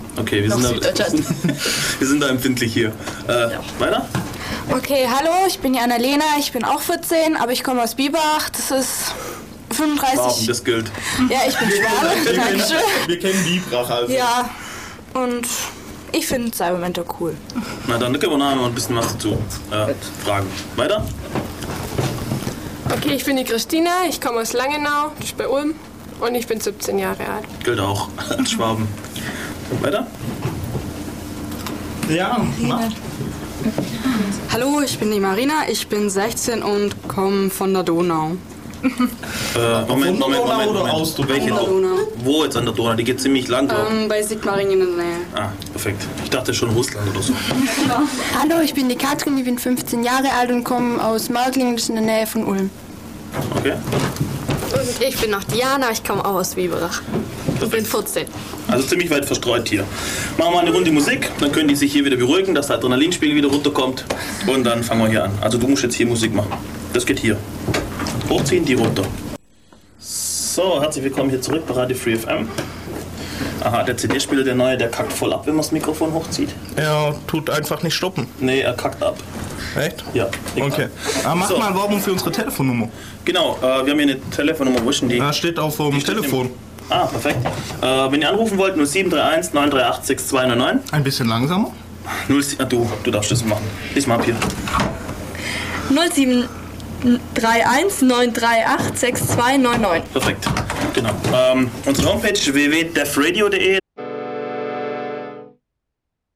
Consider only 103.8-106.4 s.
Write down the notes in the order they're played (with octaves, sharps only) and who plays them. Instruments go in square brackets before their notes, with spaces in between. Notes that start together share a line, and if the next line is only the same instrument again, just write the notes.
[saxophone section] B2 D3 G#3 B3 A4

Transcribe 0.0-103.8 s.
Okay, wir Noch sind, da, wir sind da empfindlich hier. Äh, Weiter? Okay, hallo, ich bin die Annalena, ich bin auch 14, aber ich komme aus Biberach. Das ist 35. Warum, das gilt. ja, ich bin Schwabe. Dankeschön. Wir kennen Bibrach also. Ja, und ich finde Cybermentor cool. Na dann können wir nachher noch ein bisschen was dazu äh, fragen. Weiter? Okay, ich bin die Christina, ich komme aus Langenau, das ist bei Ulm und ich bin 17 Jahre alt. Gilt auch als Schwaben. Weiter? Ja, Hallo, ich bin die Marina, ich bin 16 und komme von der Donau. Äh, Moment, Moment, der Moment, oder Moment. aus der Welche Donau? Donau? Wo jetzt an der Donau? Die geht ziemlich lang, ich. Ähm, bei Sigmaringen in der Nähe. Ah, perfekt. Ich dachte schon Russland oder so. Hallo, ich bin die Katrin, ich bin 15 Jahre alt und komme aus Marklingen, das ist in der Nähe von Ulm. Okay? Und ich bin noch Diana, ich komme auch aus Biberach. Ich bin 14. Also ziemlich weit verstreut hier. Machen wir eine Runde Musik, dann können die sich hier wieder beruhigen, dass der Adrenalinspiegel wieder runterkommt. Und dann fangen wir hier an. Also du musst jetzt hier Musik machen. Das geht hier. Hochziehen, die runter. So, herzlich willkommen hier zurück bei Radio Free FM. Aha, der CD-Spieler, der neue, der kackt voll ab, wenn man das Mikrofon hochzieht. er tut einfach nicht stoppen. Nee, er kackt ab. Echt? Ja. egal. Okay. Ah, mach So. mal Werbung für unsere Telefonnummer. Genau, äh, wir haben hier eine Telefonnummer. Wo ist denn die? Da steht auf dem Telefon. Ah, perfekt. Äh, wenn ihr anrufen wollt, 0731 938 6299. Ein bisschen langsamer. 07, ah, du, du darfst das machen. Lies mal ab hier. 0731 938 6299. Perfekt. Genau. Ähm, unsere Homepage ist www.defradio.de.